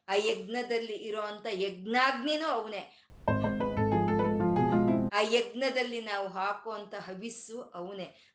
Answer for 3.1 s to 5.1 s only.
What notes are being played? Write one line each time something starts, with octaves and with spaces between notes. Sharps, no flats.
G#1 C5
G#2 C5
G#3 B4
G#1 A4
F3 G#4
G#3 A4
B4
G#3 A4
F3 F4
B2 G#4
G#3 F4
C4 E4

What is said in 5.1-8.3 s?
ಆ ಯಜ್ಞದಲ್ಲಿ ನಾವು ಹಾಕುವಂಥ ಹವಿಸ್ಸು ಅವನೇ.